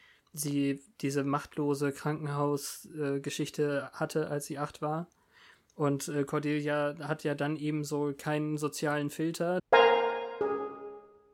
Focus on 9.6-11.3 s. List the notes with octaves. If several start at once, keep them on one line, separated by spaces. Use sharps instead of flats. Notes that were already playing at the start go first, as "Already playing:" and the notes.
A#4 C5 F5 G#5 A#5
G#4